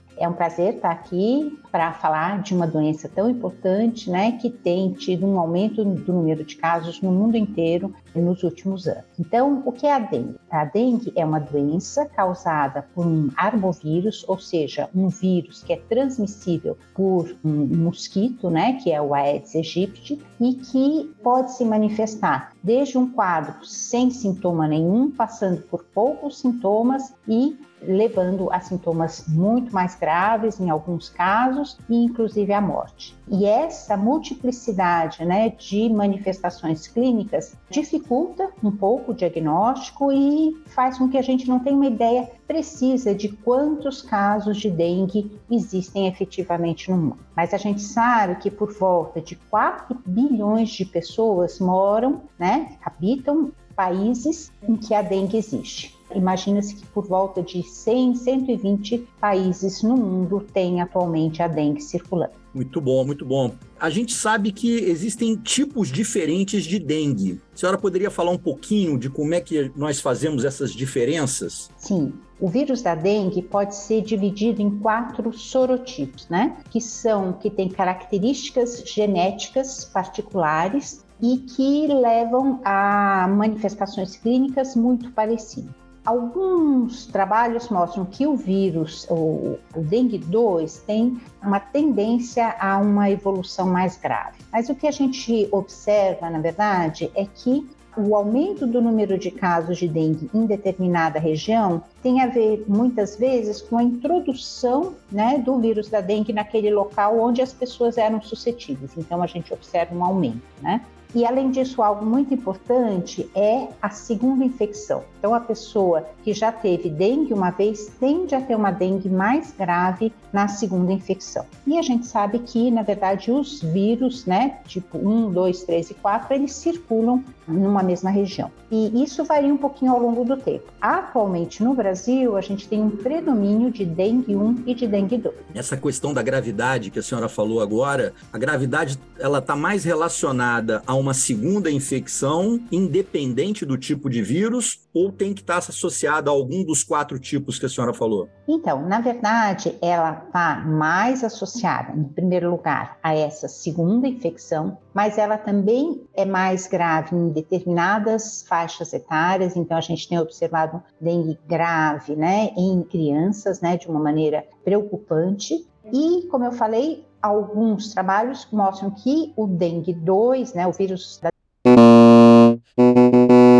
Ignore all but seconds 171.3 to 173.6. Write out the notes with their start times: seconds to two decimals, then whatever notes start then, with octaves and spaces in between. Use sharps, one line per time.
171.65 B2
171.77 A#2
172.78 B2
172.95 B2
173.12 B2
173.29 B2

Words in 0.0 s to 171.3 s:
É um prazer estar aqui para falar de uma doença tão importante, né, que tem tido um aumento do número de casos no mundo inteiro nos últimos anos. Então, o que é a dengue? A dengue é uma doença causada por um arbovírus, ou seja, um vírus que é transmissível por um mosquito, né, que é o Aedes aegypti, e que pode se manifestar desde um quadro sem sintoma nenhum, passando por poucos sintomas e levando a sintomas muito mais graves em alguns casos e inclusive a morte. E essa multiplicidade né, de manifestações clínicas dificulta um pouco o diagnóstico e faz com que a gente não tenha uma ideia precisa de quantos casos de dengue existem efetivamente no mundo. Mas a gente sabe que por volta de 4 bilhões de pessoas moram, né, habitam países em que a dengue existe. Imagina-se que por volta de 100, 120 países no mundo tem atualmente a dengue circulando. Muito bom, muito bom. A gente sabe que existem tipos diferentes de dengue. A senhora poderia falar um pouquinho de como é que nós fazemos essas diferenças? Sim. O vírus da dengue pode ser dividido em quatro sorotipos, né? Que são que têm características genéticas particulares e que levam a manifestações clínicas muito parecidas. Alguns trabalhos mostram que o vírus, o, o dengue 2, tem uma tendência a uma evolução mais grave. Mas o que a gente observa, na verdade, é que o aumento do número de casos de dengue em determinada região tem a ver muitas vezes com a introdução né, do vírus da dengue naquele local onde as pessoas eram suscetíveis. Então a gente observa um aumento. Né? E além disso, algo muito importante é a segunda infecção. Então, a pessoa que já teve dengue uma vez tende a ter uma dengue mais grave na segunda infecção. E a gente sabe que, na verdade, os vírus, né, tipo 1, 2, 3 e 4, eles circulam numa mesma região. E isso varia um pouquinho ao longo do tempo. Atualmente, no Brasil, a gente tem um predomínio de dengue 1 e de dengue 2. Essa questão da gravidade que a senhora falou agora, a gravidade ela está mais relacionada a uma segunda infecção, independente do tipo de vírus, ou tem que estar associada a algum dos quatro tipos que a senhora falou? Então, na verdade, ela está mais associada, em primeiro lugar, a essa segunda infecção, mas ela também é mais grave em determinadas faixas etárias. Então, a gente tem observado dengue grave, né, em crianças, né, de uma maneira preocupante. E, como eu falei, alguns trabalhos mostram que o dengue 2, né, o vírus da